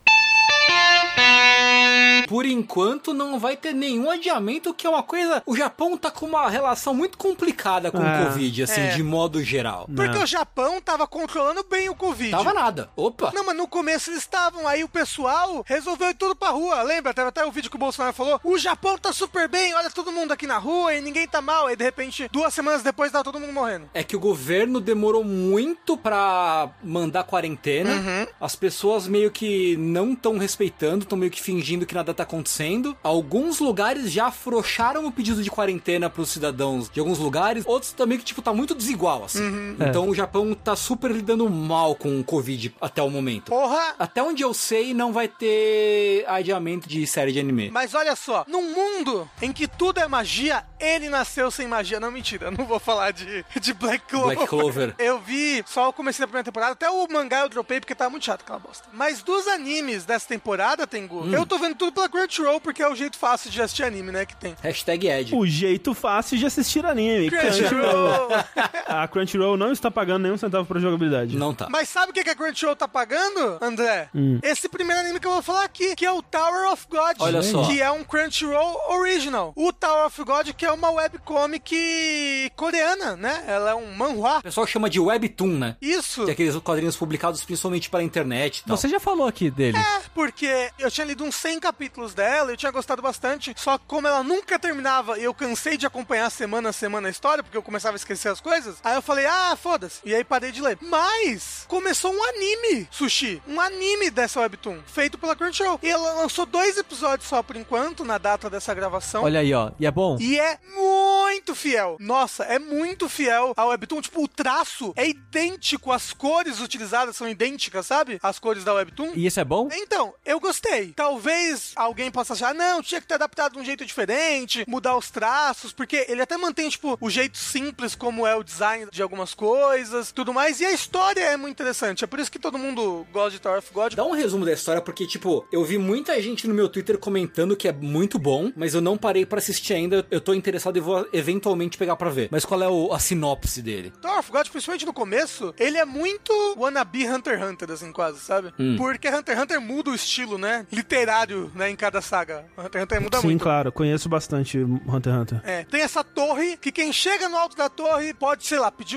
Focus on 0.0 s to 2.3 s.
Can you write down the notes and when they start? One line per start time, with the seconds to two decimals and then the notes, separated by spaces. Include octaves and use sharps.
0.08 A5
0.50 D5
0.69 F4
1.18 B3